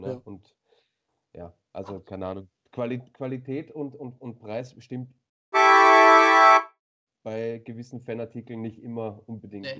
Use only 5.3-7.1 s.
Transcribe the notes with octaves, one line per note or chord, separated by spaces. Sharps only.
E4 G4 A4 E5 C#6 D6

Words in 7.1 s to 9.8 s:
bei gewissen Fanartikeln nicht immer unbedingt Nee.